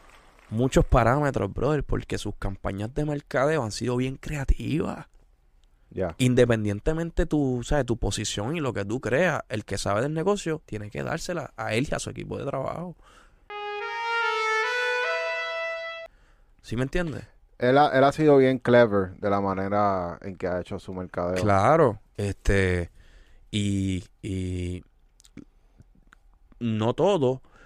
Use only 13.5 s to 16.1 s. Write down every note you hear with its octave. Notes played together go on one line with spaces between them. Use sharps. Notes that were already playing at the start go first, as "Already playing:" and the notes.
Already playing: G#4
A#4
A4
B4
E5